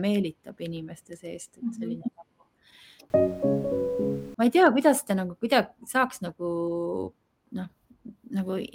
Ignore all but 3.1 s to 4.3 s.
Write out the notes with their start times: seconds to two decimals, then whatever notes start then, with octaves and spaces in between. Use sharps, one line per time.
3.14 F#2 D#5
3.42 C#3 G#3 C#5
3.64 C#5
3.71 F#2 B4
3.99 C#3 G#3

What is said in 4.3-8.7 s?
ma ei tea, kuidas ta nagu kuidagi saaks nagu noh, nagu